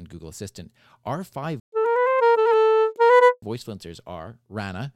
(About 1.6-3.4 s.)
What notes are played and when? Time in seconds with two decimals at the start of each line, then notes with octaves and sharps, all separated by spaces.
1.75 A4
1.85 A#4
1.96 B4
2.06 C5
2.21 A#4
2.37 A4
2.46 A#4
2.52 A4
3.00 A#4
3.10 B4
3.21 B4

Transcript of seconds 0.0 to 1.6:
and Google Assistant. Our five